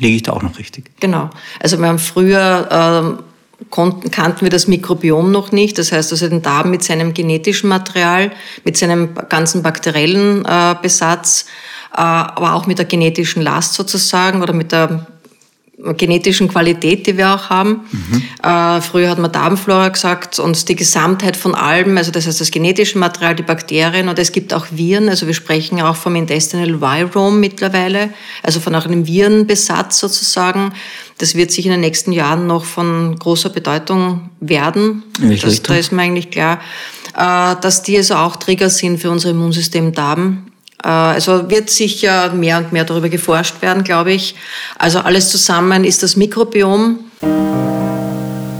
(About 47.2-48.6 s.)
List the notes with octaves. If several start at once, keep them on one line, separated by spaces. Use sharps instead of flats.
D#3 G3 D#4
G3
C3
C3
G3
G3
C3